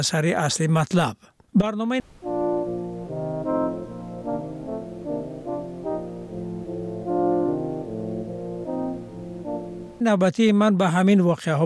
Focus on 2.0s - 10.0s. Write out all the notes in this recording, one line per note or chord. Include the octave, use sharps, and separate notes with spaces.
A#2 F3 D4 F4
A#2 F3
C3 D#3
A2 F3 C4 D#4
A#2 F3
C3 D#3 A#3 D4
A2 F3 A3 C4
C3 D#3 A#3 D4
C3 F3 D4 F4
A#2 F3 D#4 G4
A2 F3
A2 F3
A2 F3 D4 F4
C3 D#3
A2 F3
A#2 F3
A#2 F3 C4 D#4
A2 F3
A2 F3 A#3 D4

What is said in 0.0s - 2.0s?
سر اصل مطلب. барномаи